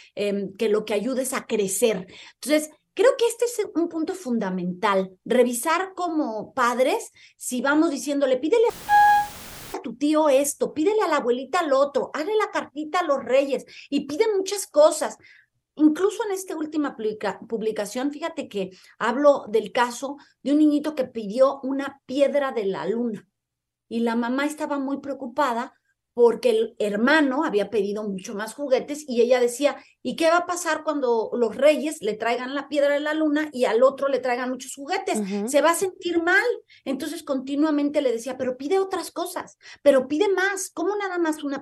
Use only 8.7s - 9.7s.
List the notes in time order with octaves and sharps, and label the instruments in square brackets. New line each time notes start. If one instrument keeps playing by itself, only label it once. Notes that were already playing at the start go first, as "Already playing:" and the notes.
[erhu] G#5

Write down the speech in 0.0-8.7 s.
em, que lo que ayuda es a crecer. Entonces, Creo que este es un punto fundamental, revisar como padres si vamos diciéndole, pídele